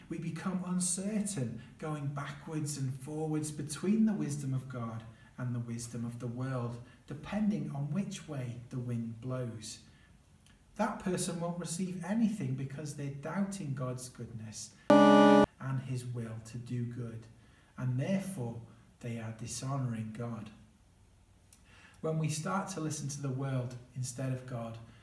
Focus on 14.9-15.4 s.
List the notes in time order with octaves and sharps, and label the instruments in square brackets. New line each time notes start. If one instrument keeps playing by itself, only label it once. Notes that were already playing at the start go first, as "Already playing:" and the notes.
Already playing: [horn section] C#3 G#3 D4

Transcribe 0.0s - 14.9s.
We become uncertain, going backwards and forwards between the wisdom of God and the wisdom of the world, depending on which way the wind blows. That person won't receive anything because they're doubting God's goodness